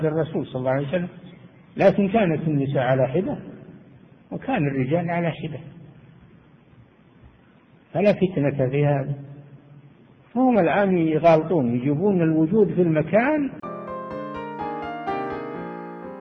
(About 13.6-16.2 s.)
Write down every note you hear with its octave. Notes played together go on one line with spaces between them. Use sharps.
C3 F3 G#3 C4 D5 D6
C5 C6
D3 G#3 D4 C5 C6
A#4 A#5
D#3 A#3 D4 G#4 G#5
F5
C3 D#3 A#3 D4 G4 G5
G#4 G#5
F3 A#3 D4
G3 C4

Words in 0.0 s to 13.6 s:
الرسول صلى الله عليه وسلم لكن كانت النساء على حدة وكان الرجال على حدة. فلا فتنة في هذا. فهم الآن يغالطون يجيبون الوجود في المكان